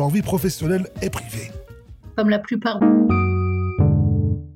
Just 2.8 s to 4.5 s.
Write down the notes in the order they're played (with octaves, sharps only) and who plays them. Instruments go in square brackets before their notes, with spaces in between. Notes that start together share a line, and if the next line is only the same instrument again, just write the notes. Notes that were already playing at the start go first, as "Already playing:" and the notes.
[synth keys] G#3 A#3 D#4
[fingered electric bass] F#2 [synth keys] F#4 D#6 D7
[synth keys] E2 D3 [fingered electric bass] G2 B2 G#3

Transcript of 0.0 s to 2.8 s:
leur vie professionnelle et privée. Comme la plupart